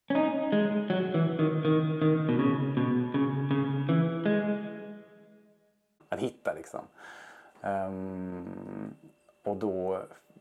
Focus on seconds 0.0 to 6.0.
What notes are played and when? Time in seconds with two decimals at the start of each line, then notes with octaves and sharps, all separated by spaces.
0.10 C#4
0.15 D#4
0.52 G#3
0.90 F#3
1.14 E3
1.39 D#3
1.65 D#3
2.02 D#3
2.29 B2
2.39 C#3
2.77 B2
3.14 C#3
3.51 C#3
3.89 E3
4.26 G#3